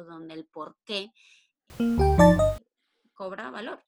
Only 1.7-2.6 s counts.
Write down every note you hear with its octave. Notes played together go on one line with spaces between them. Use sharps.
A#3
D2 G4 G5
G1 F3 D#4 D5 A5 A6
G1 D#5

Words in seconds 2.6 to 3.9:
cobra valor.